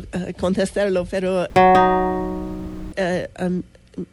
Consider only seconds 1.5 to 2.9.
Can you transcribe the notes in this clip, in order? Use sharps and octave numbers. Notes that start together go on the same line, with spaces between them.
F#3
D#4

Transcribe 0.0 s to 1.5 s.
eh, contestarlo, pero